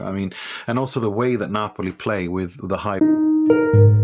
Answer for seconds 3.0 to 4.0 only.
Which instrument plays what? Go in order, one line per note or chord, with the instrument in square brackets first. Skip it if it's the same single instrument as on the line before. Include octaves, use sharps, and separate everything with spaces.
[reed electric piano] D#4
A#4
G#2